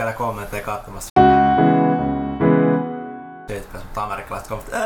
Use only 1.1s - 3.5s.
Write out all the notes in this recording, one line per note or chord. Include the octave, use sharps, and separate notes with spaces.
C#2 F#4
C#3 E3 G#3 B3
C#2
C#3 E3 G#3 B3